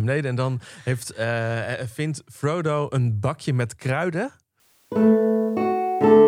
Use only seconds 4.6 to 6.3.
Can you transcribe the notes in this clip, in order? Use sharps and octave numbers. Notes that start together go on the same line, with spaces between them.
A3 B4
F#4
D3 A3 A4